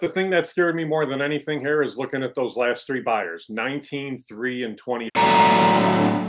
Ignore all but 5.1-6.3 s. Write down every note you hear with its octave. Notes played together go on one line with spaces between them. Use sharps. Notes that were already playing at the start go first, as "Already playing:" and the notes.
A2 F#3 A4 D5 A#5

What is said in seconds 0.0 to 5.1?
The thing that scared me more than anything here is looking at those last three Beyers 19, 3, and 23.